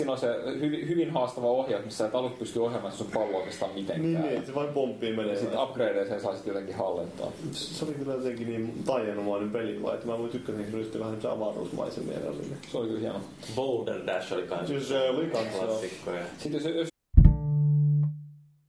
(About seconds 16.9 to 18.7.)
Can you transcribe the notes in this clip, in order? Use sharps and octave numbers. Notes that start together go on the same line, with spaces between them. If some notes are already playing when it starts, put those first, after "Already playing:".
C#3
D3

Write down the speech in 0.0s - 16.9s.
siinä on se hyvin, hyvin haastava ohjaus, missä sä et aluksi pysty ohjaamaan sun palloa oikeastaan mitenkään. niin, niin, se vain pomppii menee. Ja sitten upgradeeseen saa sit jotenkin hallintaa. Se oli kyllä jotenkin niin taianomainen peli, vai että mä voin tykkäsin ryhtyä vähän se avaruusmaisemia välillä. Se oli kyllä hieno. Boulder Dash oli kans Siis se oli kans joo. klassikkoja. Sitten jos, jos